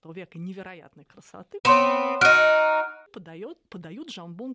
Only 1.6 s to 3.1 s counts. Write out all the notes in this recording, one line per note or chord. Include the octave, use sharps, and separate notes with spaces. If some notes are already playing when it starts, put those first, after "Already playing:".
B3 C4 C#5 C6 E7
D#4 F#4 F6 F#6 D7